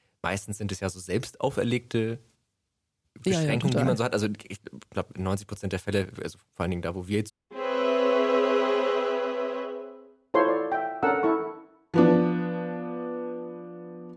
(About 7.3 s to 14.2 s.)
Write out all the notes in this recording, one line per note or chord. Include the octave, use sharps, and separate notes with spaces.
C4 G#4 B4 C#5 E5
E4 F4 A4 C5 C#5 C6
D5
E5 G5
C#4 D4 A4 A#4 F#5 E6
E4 A4 C#6
F3 B3 D4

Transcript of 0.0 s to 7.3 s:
meistens sind es ja so selbst auferlegte Beschränkungen, ja, ja, die man so hat. Also ich glaube, 90 Prozent der Fälle, also vor allen Dingen da, wo wir jetzt